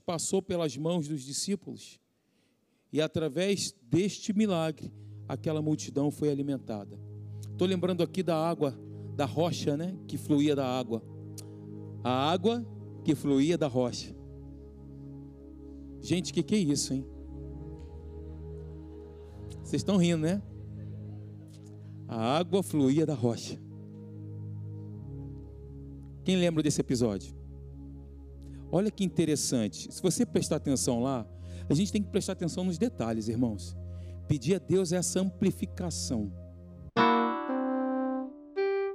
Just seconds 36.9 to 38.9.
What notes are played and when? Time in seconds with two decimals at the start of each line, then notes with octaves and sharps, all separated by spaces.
36.97 A#3 D4 E4 F#4
37.49 C4
38.57 G4